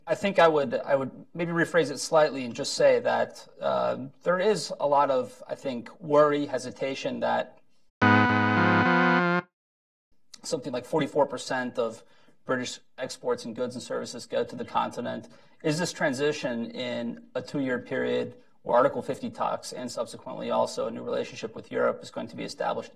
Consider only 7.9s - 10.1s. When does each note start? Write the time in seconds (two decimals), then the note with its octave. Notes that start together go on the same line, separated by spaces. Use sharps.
8.02 G#2 B3
8.29 G#2
8.57 F3
8.85 F3